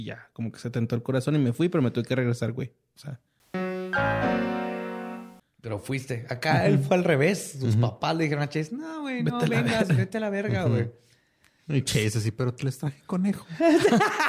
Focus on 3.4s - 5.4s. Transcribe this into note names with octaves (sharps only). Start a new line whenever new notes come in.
F#3
A1 C#5 G#5 F6 G6
F#3 A#3 C4 D5 F#5